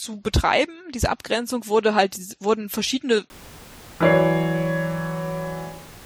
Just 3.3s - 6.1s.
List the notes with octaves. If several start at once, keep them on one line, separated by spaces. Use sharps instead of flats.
E3 F#3 C#5 D5 C7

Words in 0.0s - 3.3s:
zu betreiben, diese Abgrenzung wurde halt, wurden verschiedene